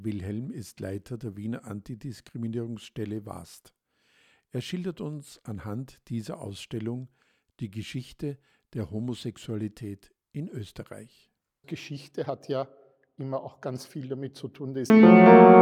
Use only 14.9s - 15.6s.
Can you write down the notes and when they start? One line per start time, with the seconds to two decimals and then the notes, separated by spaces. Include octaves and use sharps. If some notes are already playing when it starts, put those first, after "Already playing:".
Already playing: A3
15.03 F3 F#3
15.26 A#3